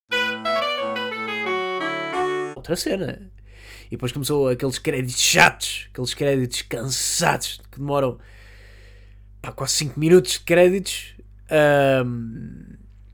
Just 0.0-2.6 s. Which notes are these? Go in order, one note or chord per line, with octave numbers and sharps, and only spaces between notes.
A2 B4
B3 E5
C#5
D5
A2 C#5
B4
A2 A4
G#4
F#3 F#4
D3 E4
D3 F#4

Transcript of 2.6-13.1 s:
outra cena. E depois começou aqueles créditos chatos, aqueles créditos cansados que demoram pá, quase 5 minutos de créditos. Um,